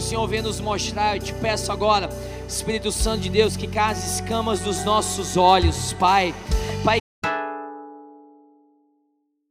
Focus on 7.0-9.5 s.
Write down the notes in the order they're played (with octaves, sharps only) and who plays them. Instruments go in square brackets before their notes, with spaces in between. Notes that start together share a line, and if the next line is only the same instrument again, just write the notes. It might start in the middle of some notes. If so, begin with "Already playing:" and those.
[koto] D4 G#4 A4 B4 E5